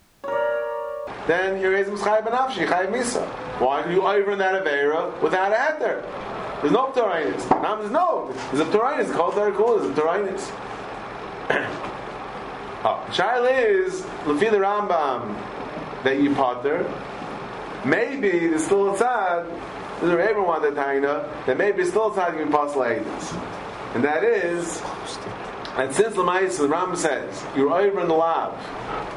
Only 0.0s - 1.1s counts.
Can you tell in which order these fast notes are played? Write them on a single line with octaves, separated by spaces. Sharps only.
C#5 A#4 D5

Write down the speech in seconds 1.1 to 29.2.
then you're raising Chayiv Benafshi, Chayiv Misa. Why are you over in that Avera without a? There's no Ptorainis. Nam says no. There's a Ptorainis. Called there. There's a Ptorainis. oh, Shaila is Lefi the Rambam that you potter. Maybe there's still a tzad There's a Rebbe one that Taina that maybe still talking in Pasal Eidos. And that is, and since Lamais, the Ram says, you're over in the lab